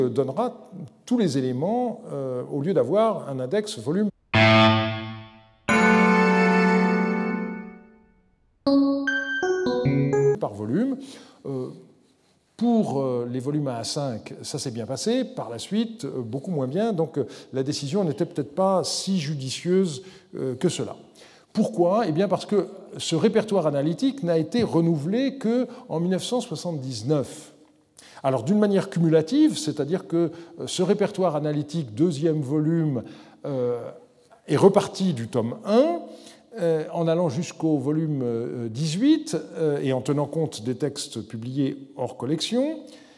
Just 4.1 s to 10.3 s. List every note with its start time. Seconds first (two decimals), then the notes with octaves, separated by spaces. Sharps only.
4.35 A2
5.69 F#3 G3 A3 B3 F4 A4 F#6 C#7
8.67 C#4
9.07 G6
9.43 F#4
9.66 B3
9.85 C#3
10.13 G#4